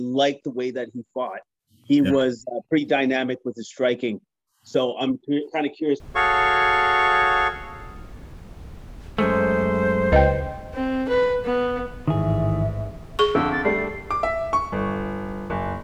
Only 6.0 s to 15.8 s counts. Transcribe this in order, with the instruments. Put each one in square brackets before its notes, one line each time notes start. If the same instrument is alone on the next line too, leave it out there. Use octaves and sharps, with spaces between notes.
[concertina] F#4 G#4 A4 C#5 F5 C#6
[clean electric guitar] F#2 G#3 A3 [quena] C5
[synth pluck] C#2 G5 [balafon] B4 D#5
[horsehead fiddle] C4
B4
B3
[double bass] A1 G#2 [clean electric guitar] D#3 E3 G#4 [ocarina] E5
[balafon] G#4 C#6
[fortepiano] F2 D3 [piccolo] E6
[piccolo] A6
[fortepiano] G3 A3 D4 [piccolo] C7
[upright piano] D6
E5
C#6
G1
F#1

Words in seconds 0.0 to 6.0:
liked the way that he fought. He Yeah. was uh, pretty dynamic with his striking, so I'm kind of curious